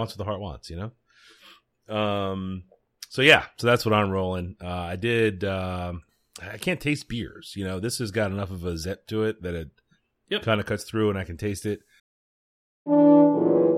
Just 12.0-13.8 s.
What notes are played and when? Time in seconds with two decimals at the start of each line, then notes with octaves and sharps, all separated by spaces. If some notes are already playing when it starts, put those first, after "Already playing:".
12.88 E3 D4
13.34 A#2 E3 F#3 G#3 B3 A4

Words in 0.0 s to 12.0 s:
wants what the heart wants, you know? Um, so yeah, so that's what I'm rolling. Uh, I did, um, I can't taste beers, you know, this has got enough of a zep to it that it Yep. kind of cuts through and I can taste it